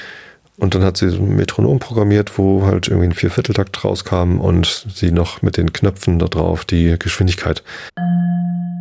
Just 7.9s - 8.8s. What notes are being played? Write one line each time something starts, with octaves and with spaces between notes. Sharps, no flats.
F3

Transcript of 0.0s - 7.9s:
Und dann hat sie ein Metronom programmiert, wo halt irgendwie ein Viervierteltakt rauskam und sie noch mit den Knöpfen da drauf die Geschwindigkeit